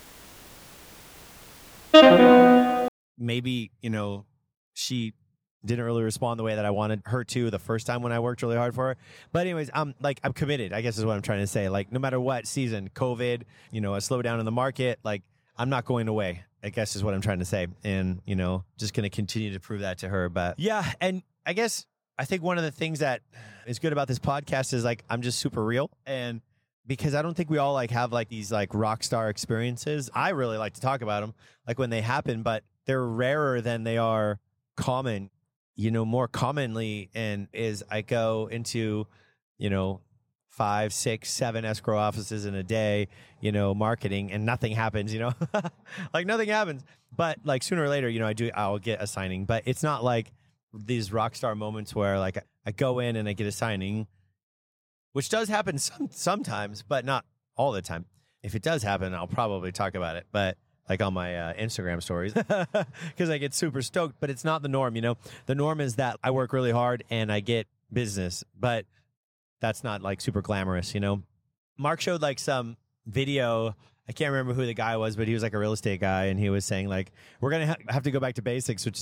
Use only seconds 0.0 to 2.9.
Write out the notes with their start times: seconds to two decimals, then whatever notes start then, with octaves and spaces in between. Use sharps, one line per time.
1.94 D#4
2.02 C4
2.10 F3
2.18 B3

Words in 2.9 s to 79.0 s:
maybe you know she didn't really respond the way that I wanted her to the first time when I worked really hard for her. But anyways, I'm like I'm committed. I guess is what I'm trying to say. Like no matter what season, COVID, you know, a slowdown in the market, like I'm not going away. I guess is what I'm trying to say. And, you know, just going to continue to prove that to her. But yeah. And I guess I think one of the things that is good about this podcast is like I'm just super real and because I don't think we all like have like these like rock star experiences. I really like to talk about them like when they happen, but they're rarer than they are common. You know, more commonly and is I go into, you know, five, six, seven escrow offices in a day, you know, marketing and nothing happens, you know, like nothing happens. But like sooner or later, you know, I do, I'll get a signing, but it's not like these rock star moments where like I go in and I get a signing, which does happen some, sometimes, but not all the time. If it does happen, I'll probably talk about it, but like on my uh, Instagram stories because I get super stoked, but it's not the norm, you know? The norm is that I work really hard and I get business, but that's not like super glamorous, you know? Mark showed like some video I can't remember who the guy was, but he was like a real estate guy, and he was saying like we're gonna ha- have to go back to basics, which